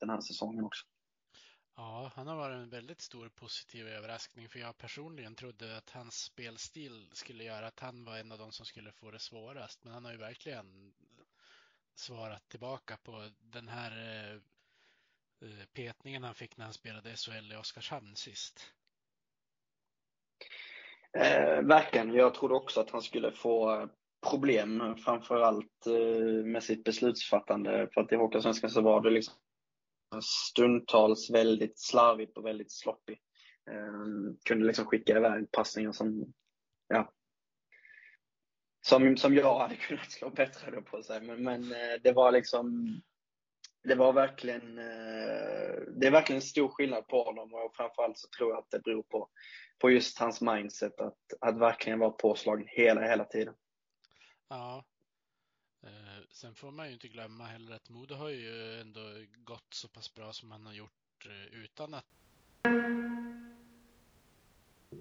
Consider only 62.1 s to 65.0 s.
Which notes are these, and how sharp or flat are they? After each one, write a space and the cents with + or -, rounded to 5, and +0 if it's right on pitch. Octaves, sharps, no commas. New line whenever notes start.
A#3 +25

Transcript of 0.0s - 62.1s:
den här säsongen också. Ja, han har varit en väldigt stor positiv överraskning för jag personligen trodde att hans spelstil skulle göra att han var en av de som skulle få det svårast. Men han har ju verkligen svarat tillbaka på den här eh, eh, petningen han fick när han spelade SHL i Oskarshamn sist. Eh, verkligen. Jag trodde också att han skulle få problem framförallt allt med sitt beslutsfattande. För att i Hockeyallsvenskan så var det liksom stundtals väldigt slarvigt och väldigt sloppy. Eh, kunde liksom skicka iväg passningar som, ja, som, som jag hade kunnat slå bättre då på sig. Men, men eh, det var liksom, det var verkligen, det är verkligen stor skillnad på honom och framförallt så tror jag att det beror på, på just hans mindset att, att verkligen vara påslagen hela, hela tiden. Ja. Eh, sen får man ju inte glömma heller att Modo har ju ändå gått så pass bra som man har gjort eh, utan att